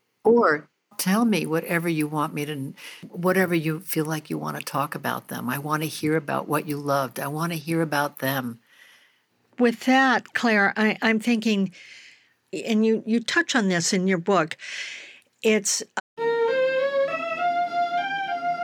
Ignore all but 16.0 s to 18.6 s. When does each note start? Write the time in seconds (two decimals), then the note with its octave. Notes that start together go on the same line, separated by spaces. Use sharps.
16.18 A#4
16.48 C5
16.78 C#5
17.08 E5
17.38 F5
17.67 F5
17.98 G5
18.27 F5